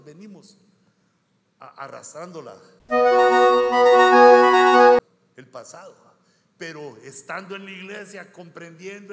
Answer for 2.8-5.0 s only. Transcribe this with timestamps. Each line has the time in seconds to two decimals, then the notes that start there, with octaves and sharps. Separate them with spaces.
2.91 B3 D#5
3.05 F#5
3.12 F#4
3.18 A#5
3.31 B3 A#5
3.52 B3
3.72 B3 B5
3.85 A#5
3.92 F#4
3.99 A#5
4.12 B3 G#5
4.32 F#4
4.42 B5
4.53 F#4 A#5
4.66 A#5
4.72 B3 F#5
4.79 G#5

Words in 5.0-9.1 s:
el pasado. Pero estando en la iglesia, comprendiendo,